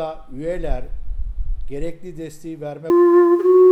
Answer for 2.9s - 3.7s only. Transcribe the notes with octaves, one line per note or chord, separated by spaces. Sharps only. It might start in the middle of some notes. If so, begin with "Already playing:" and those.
Already playing: F4
G#4
F#4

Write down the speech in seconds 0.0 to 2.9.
da üyeler gerekli desteği verme